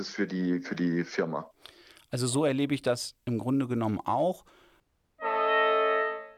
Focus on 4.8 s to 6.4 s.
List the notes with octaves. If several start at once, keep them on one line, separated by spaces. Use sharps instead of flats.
A3 C#4 A4 C#5 D#5